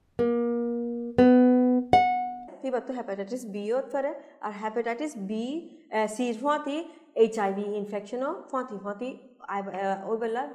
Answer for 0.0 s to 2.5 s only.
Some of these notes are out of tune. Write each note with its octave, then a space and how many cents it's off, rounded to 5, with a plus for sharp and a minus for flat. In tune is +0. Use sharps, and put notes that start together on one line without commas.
A#3 +30
B3 +20
F#5 -20